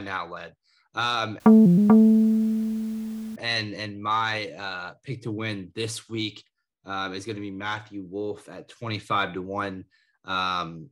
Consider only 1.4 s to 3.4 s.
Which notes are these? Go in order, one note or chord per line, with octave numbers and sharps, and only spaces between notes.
A3
F3
G#3
A3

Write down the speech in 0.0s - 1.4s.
now, Led. Um,